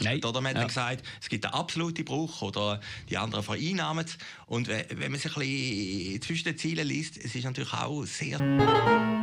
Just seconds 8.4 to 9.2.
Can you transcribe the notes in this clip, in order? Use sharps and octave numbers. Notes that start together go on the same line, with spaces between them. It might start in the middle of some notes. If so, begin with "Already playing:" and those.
Already playing: C#3
A#2 G#4
A4
G#4
A3 A#4